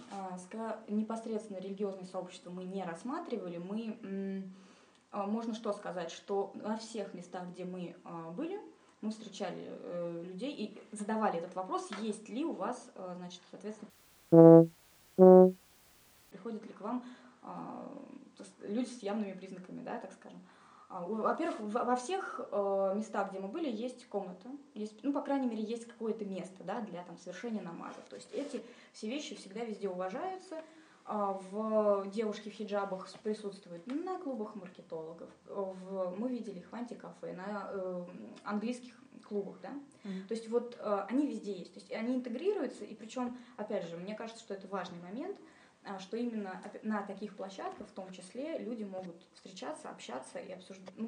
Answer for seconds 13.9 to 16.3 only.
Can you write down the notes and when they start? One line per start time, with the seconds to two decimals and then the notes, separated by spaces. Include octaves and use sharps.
14.33 E3
15.18 F#3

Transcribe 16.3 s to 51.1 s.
приходят ли к вам люди с явными признаками, да, так скажем. Во-первых, во всех э, местах, где мы были, есть комната, есть, ну, по крайней мере, есть какое-то место да, для там, совершения намаза. То есть эти все вещи всегда везде уважаются. А, в девушки в хиджабах присутствуют на клубах маркетологов. В, мы видели их в антикафе, на э, английских клубах. Да? Mm-hmm. То есть вот э, они везде есть. То есть они интегрируются, и причем, опять же, мне кажется, что это важный момент– а, что именно на таких площадках в том числе люди могут встречаться, общаться и обсуждать, ну,